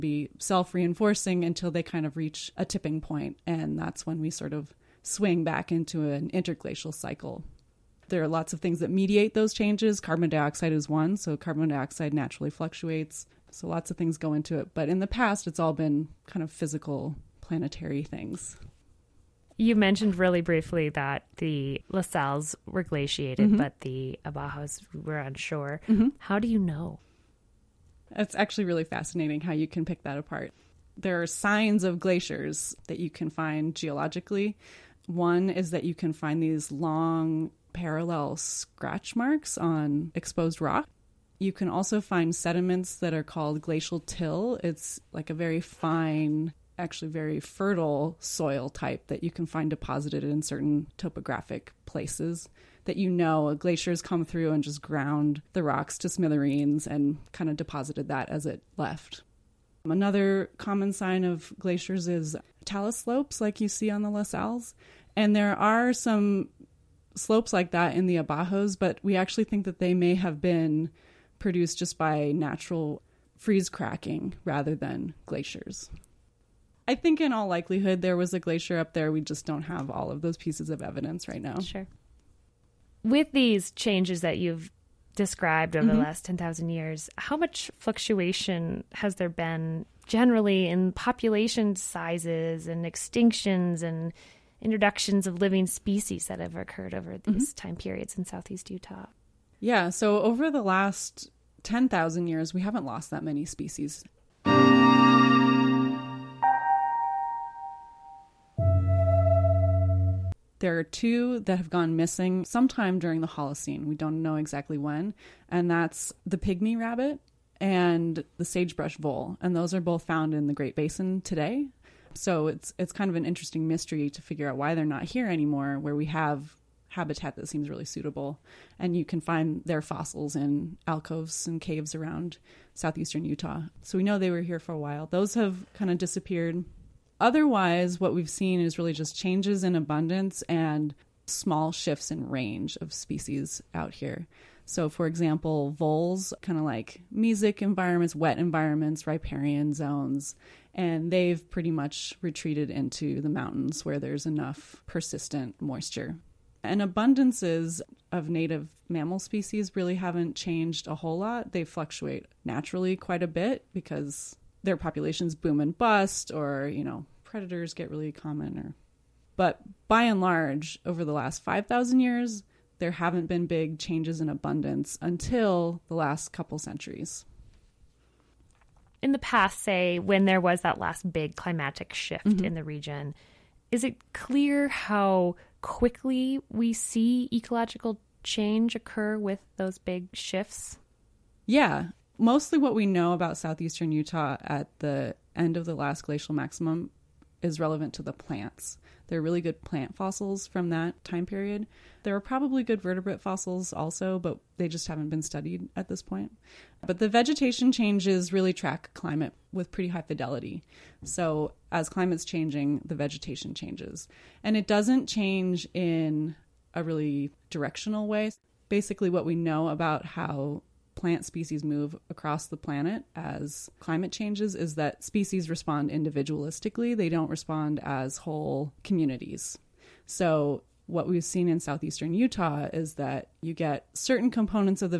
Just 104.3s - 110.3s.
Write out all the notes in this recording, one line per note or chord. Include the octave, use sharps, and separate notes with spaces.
C3 A#3 D4 A#5 D6
G5 A#5
F#2 E5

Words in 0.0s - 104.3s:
be self-reinforcing until they kind of reach a tipping point. And that's when we sort of swing back into an interglacial cycle there are lots of things that mediate those changes. Carbon dioxide is one, so carbon dioxide naturally fluctuates. So lots of things go into it. But in the past, it's all been kind of physical, planetary things. You mentioned really briefly that the La Salles were glaciated, mm-hmm. but the Abajos were on shore. Mm-hmm. How do you know? It's actually really fascinating how you can pick that apart. There are signs of glaciers that you can find geologically. One is that you can find these long parallel scratch marks on exposed rock. You can also find sediments that are called glacial till. It's like a very fine, actually very fertile soil type that you can find deposited in certain topographic places that you know a glacier has come through and just ground the rocks to smithereens and kind of deposited that as it left. Another common sign of glaciers is talus slopes, like you see on the La Salles. And there are some slopes like that in the Abajos, but we actually think that they may have been produced just by natural freeze cracking rather than glaciers. I think in all likelihood there was a glacier up there. We just don't have all of those pieces of evidence right now. Sure. With these changes that you've described over mm-hmm. the last 10,000 years, how much fluctuation has there been generally in population sizes and extinctions and introductions of living species that have occurred over these mm-hmm. time periods in southeast Utah. Yeah, so over the last 10,000 years, we haven't lost that many species.